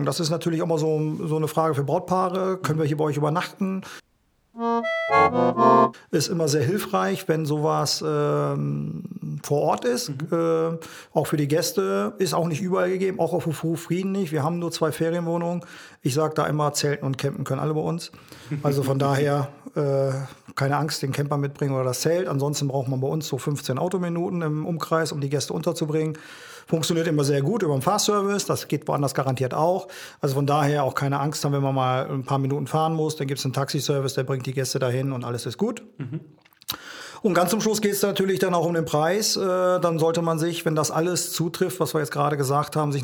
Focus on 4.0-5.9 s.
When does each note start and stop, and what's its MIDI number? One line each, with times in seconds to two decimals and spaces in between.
4.56 4.78 58
4.83 5.10 76
5.11 5.26 41
5.11 5.26 51
5.11 5.26 69
5.11 5.26 73
5.11 5.26 77
5.11 5.26 80
5.29 5.49 47
5.29 5.49 53
5.29 5.49 59
5.55 5.84 48
5.55 5.84 57
5.55 5.84 58
5.55 5.84 65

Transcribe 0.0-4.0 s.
Das ist natürlich immer so, so eine Frage für Brautpaare. Können wir hier bei euch übernachten?